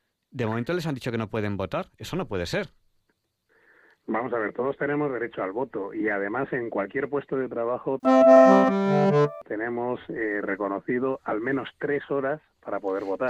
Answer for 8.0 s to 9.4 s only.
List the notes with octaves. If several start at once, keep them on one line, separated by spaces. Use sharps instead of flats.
C4 E5
C4 E5
E5
D#5
G3 D5
G3 D5
D3
D3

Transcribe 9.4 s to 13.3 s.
tenemos eh, reconocido al menos tres horas para poder votar.